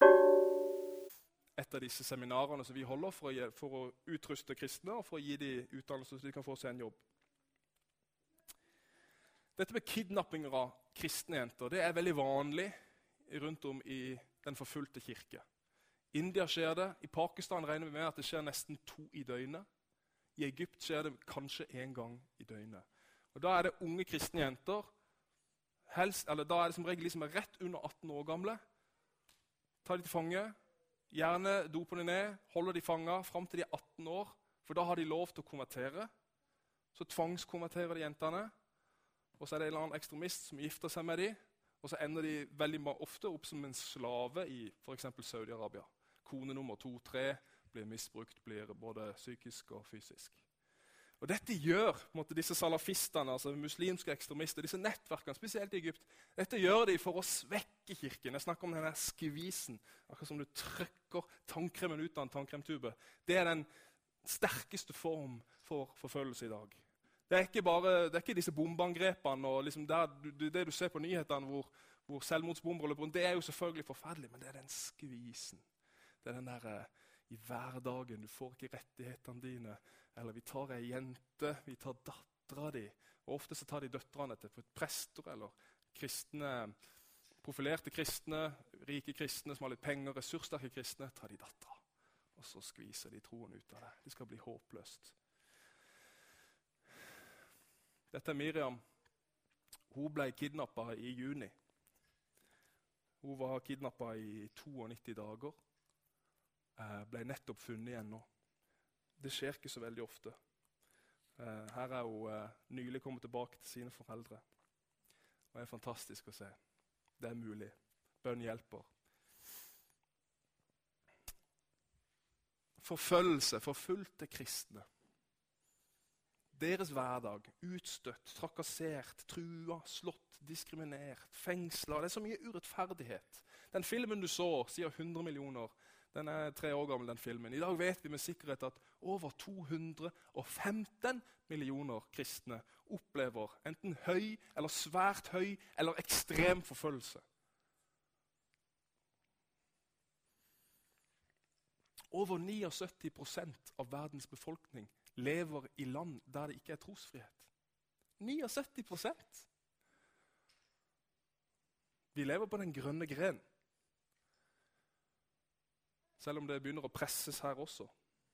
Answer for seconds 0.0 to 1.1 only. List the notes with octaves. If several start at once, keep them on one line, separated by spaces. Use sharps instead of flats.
D4 F#4 G4 C#5 D5 A5